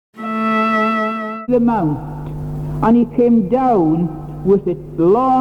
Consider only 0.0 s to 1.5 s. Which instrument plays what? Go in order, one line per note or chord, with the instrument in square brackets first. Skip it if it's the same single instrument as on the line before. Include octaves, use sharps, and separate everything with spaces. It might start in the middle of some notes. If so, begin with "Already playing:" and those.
[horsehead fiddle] A3 E5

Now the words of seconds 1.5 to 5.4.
the mount and he came down with the law